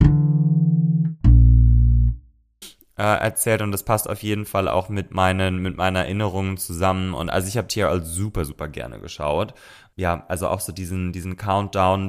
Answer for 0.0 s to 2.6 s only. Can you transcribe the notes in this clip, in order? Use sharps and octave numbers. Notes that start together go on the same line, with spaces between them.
D3 E3
A#1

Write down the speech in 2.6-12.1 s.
äh, erzählt und das passt auf jeden Fall auch mit meinen mit meinen Erinnerungen zusammen. Und also ich habe TRL super super gerne geschaut. Ja, also auch so diesen, diesen Countdown